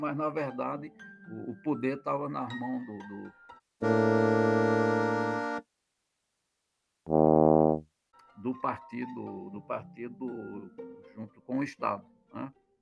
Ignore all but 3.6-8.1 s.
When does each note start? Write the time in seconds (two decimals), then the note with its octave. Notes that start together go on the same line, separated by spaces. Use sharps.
3.82 A2 A#3 D4 A#4
7.09 D#2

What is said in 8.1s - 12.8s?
do, partido, do partido junto com o Estado. Né?